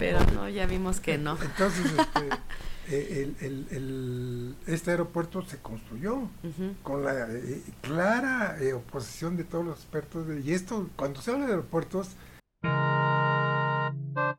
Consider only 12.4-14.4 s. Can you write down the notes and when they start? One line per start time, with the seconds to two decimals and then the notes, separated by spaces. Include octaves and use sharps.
12.64 C#3 E3 G#3 A#4 A#5
14.16 D4 C5